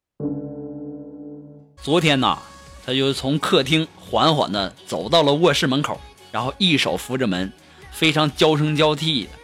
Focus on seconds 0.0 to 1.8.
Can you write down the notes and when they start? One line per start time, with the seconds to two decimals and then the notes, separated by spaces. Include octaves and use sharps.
0.20 C#2 D3